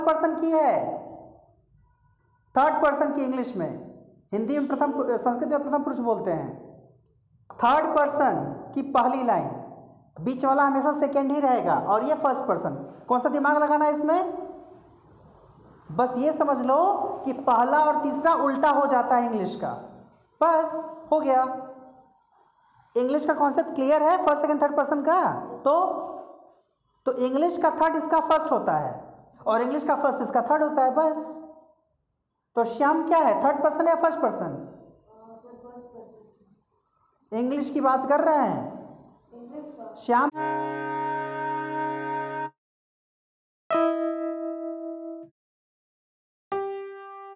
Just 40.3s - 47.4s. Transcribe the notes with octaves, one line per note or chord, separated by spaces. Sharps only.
C#3 D#4
E4 D#5 E5
G4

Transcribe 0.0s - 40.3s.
पर्सन की है। थर्ड पर्सन की इंग्लिश में। हिंदी में प्रथम, संस्कृत में प्रथम पुरुष बोलते हैं। थर्ड पर्सन की पहली लाइन। बीच वाला हमेशा सेकेंड ही रहेगा और ये फ़र्स्ट पर्सन कौन सा दिमाग लगाना है इसमें? बस ये समझ लो कि पहला और तीसरा उल्टा हो जाता है इंग्लिश का। बस हो गया। इंग्लिश का कॉन्सेप्ट क्लियर है फ़र्स्ट सेकेंड थर्ड पर्सन का? तो तो इंग्लिश का थर्ड इसका फ़र्स्ट होता है और इंग्लिश का फ़र्स्ट इसका थर्ड होता है बस। तो श्याम क्या है थर्ड पर्सन या फ़र्स्ट पर्सन इंग्लिश की बात कर रहे हैं। श्याम